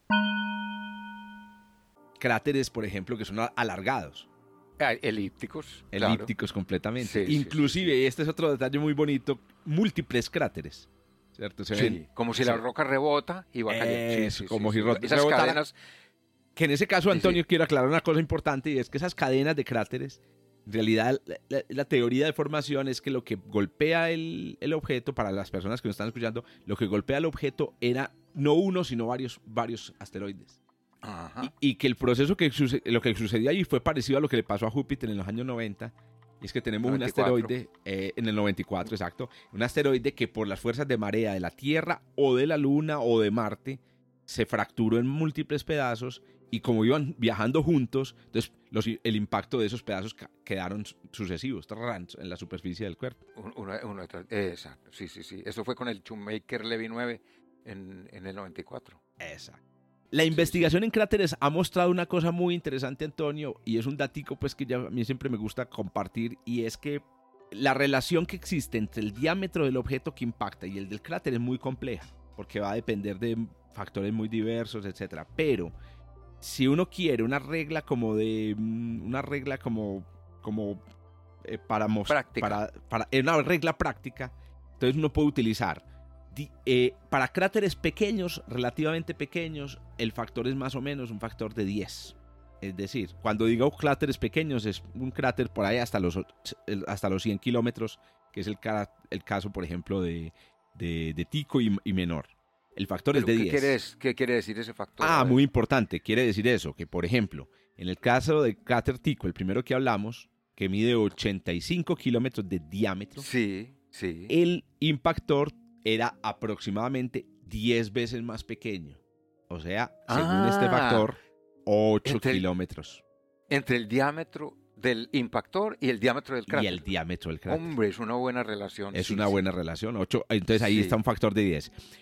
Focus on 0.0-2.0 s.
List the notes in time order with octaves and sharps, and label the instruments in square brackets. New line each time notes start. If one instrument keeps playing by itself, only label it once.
[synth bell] G#3 A#5 F#6 D#7 G7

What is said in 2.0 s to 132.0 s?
cráteres, por ejemplo, que son alargados. Ah, elípticos. Elípticos completamente. Inclusive, y este es otro detalle muy bonito, múltiples cráteres. ¿Cierto? sí, como si la roca rebota y va cayendo. como si esas cadenas... Que en ese caso, Antonio, quiero aclarar una cosa importante y es que esas cadenas de cráteres en realidad, la, teoría de formación es que lo que golpea el, objeto, para las personas que nos están escuchando, lo que golpea el objeto era no uno, sino varios, varios asteroides. Y, que el proceso que lo que sucedía allí fue parecido a lo que le pasó a Júpiter en los años 90. Y es que tenemos un asteroide, eh, en el 94, exacto, un asteroide que por las fuerzas de marea de la Tierra o de la Luna o de Marte se fracturó en múltiples pedazos y como iban viajando juntos, entonces el impacto de esos pedazos quedaron sucesivos, en la superficie del cuerpo. exacto, sí, sí, sí. Eso fue con el Shoemaker Levy 9 en, el 94. Exacto. La investigación en cráteres ha mostrado una cosa muy interesante, Antonio, y es un datico pues que a mí siempre me gusta compartir, y es que la relación que existe entre el diámetro del objeto que impacta y el del cráter es muy compleja, porque va a depender de factores muy diversos, etcétera. Pero si uno quiere una regla como de mm, una regla como como eh, para mostrar para, para una regla práctica entonces uno puede utilizar eh, para cráteres pequeños relativamente pequeños el factor es más o menos un factor de 10 es decir cuando digo cráteres pequeños es un cráter por ahí hasta los hasta los 100 kilómetros que es el, el caso por ejemplo de, de, Tico y menor el factor es de 10. ¿Qué quiere decir ese factor? Ah, muy importante. Quiere decir eso, que por ejemplo, en el caso de cráter Tico, el primero que hablamos, que mide 85 kilómetros de diámetro, sí, sí. el impactor era aproximadamente 10 veces más pequeño. O sea, según este ah. factor, 8 kilómetros. Entre el diámetro del impactor y el diámetro del cráter. Y el diámetro del cráter. Hombre, es una buena relación. Es una buena relación. 8, entonces ahí está un factor de 10.